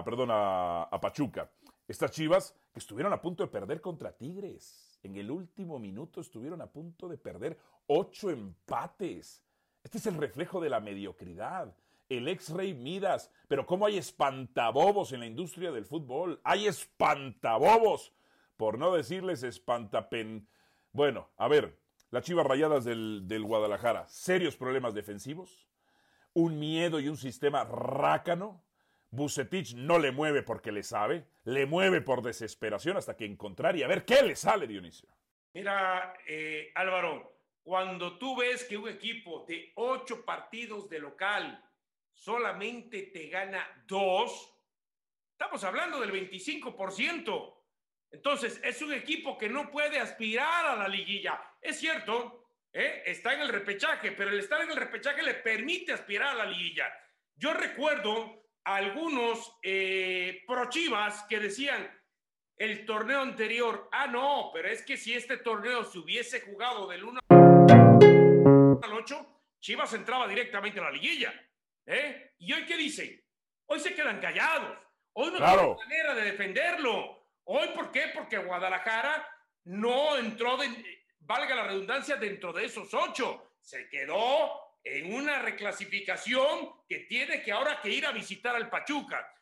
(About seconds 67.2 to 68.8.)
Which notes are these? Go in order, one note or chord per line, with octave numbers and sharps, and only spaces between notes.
C#3 F3 F4
G2 A#2
G#4
C#3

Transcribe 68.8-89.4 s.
al 8, Chivas entraba directamente a la liguilla. ¿eh? ¿Y hoy qué dicen? Hoy se quedan callados. Hoy no tienen manera de defenderlo. Hoy, ¿por qué? Porque Guadalajara no entró, valga la redundancia, dentro de esos ocho. Se quedó en una reclasificación que tiene que ahora que ir a visitar al Pachuca.